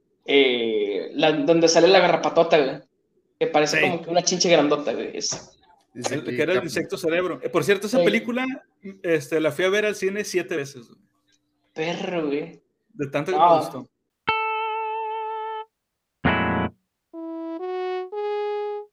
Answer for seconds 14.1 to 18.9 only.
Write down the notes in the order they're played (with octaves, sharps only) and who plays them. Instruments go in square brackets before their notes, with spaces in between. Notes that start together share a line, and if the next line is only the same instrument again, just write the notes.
[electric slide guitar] A4
F2 A#2 F#3 G#3 A3 E4
[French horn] E4
F#4
G#4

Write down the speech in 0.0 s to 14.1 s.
eh, la- donde sale la garrapatota, güey, que parece Sí. como que una chinche grandota, güey. esa. El- que era el insecto cerebro. Eh, Por cierto, esa Sí. película este, la fui a ver al cine siete veces. güey, Perro, güey. De tanto que me gustó.